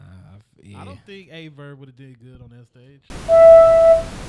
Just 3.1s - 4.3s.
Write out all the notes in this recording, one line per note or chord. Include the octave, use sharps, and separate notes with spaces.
E5